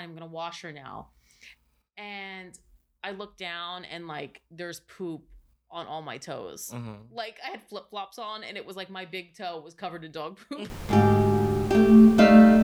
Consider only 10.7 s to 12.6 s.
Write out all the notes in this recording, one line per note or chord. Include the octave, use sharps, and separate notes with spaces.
D2 G#2 G4
A3 G4
G3 A3 D#4 E5 F5